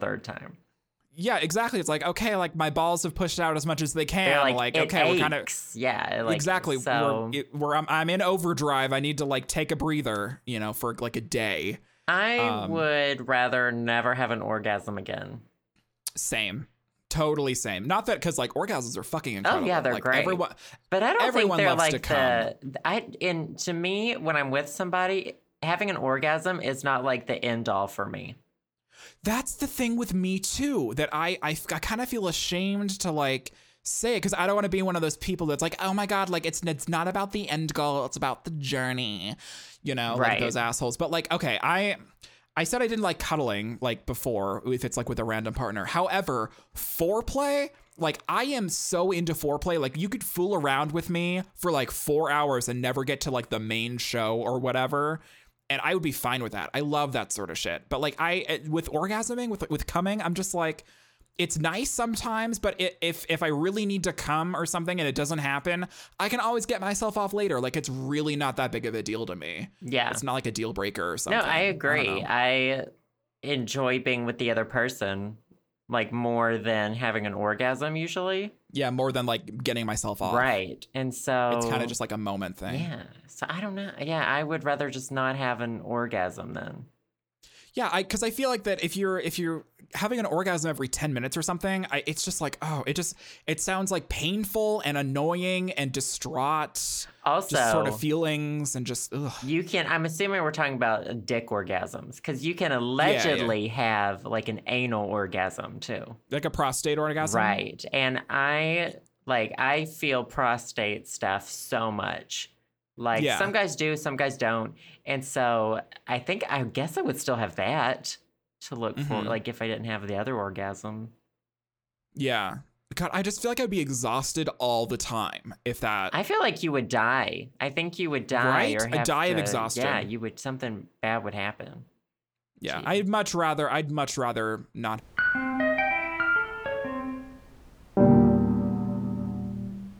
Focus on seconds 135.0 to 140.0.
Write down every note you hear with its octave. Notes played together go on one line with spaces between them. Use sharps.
F#6
C4
D#5
G5
E4
F6
A4
C#5
C4
E2 A#2 D3 G3